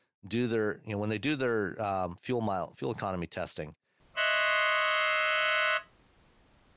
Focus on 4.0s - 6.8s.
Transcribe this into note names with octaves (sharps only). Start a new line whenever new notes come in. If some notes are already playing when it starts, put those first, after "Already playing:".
C#5 D#5 E5 C6 F#6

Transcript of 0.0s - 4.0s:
do their, you know, when they do their um, fuel mile fuel economy testing,